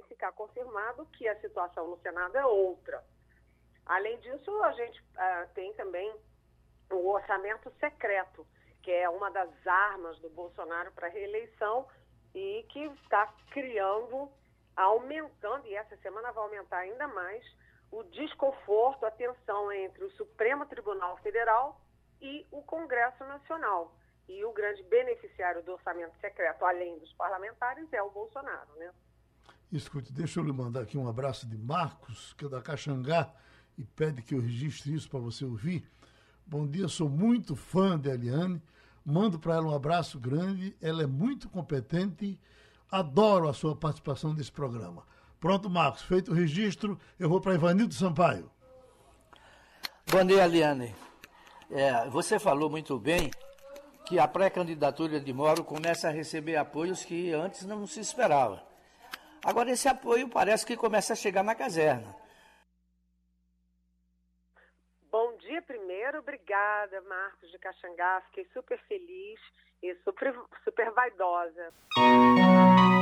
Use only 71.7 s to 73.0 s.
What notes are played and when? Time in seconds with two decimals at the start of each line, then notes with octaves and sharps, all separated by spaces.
71.91 D#6
71.95 B2 A#5 C#6
72.36 F#3 A#5 C#6
72.77 F#3 B5 D#6